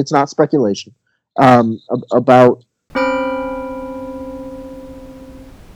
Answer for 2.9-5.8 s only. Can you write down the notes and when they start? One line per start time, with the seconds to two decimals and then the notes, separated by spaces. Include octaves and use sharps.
2.95 C4 C#4 C5 B5 F6 D7